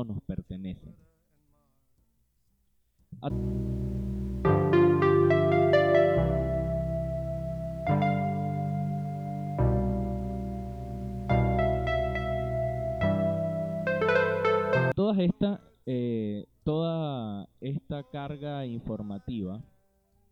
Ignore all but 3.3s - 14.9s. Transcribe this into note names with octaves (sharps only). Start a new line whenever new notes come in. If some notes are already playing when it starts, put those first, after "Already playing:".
Already playing: C2 B2 G3
G2 D3 F3 G4
F4
G4
E5
F5
D5
E5
C2 C3 E3
G2 D3 G3 F5
F5
C2 B2 G3
C2 B2 G3 F5
E5
E5
E5
G2 E3 G3 E5
C5
A4
B4
C5
A4
C3 F3 C5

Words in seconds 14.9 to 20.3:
todas estas eh, toda esta carga informativa